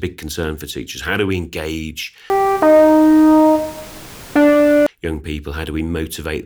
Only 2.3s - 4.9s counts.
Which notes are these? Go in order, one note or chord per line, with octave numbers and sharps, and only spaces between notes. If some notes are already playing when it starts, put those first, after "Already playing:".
Already playing: G4
D#4
D4